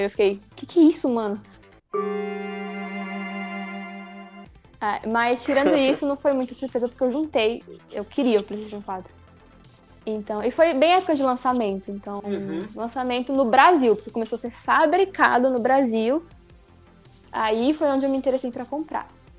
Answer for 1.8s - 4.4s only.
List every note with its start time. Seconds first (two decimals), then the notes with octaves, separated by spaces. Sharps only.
1.94 G3 F4 G4 G#4 F5 D6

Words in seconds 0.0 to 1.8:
Aí eu fiquei, que que é isso, mano?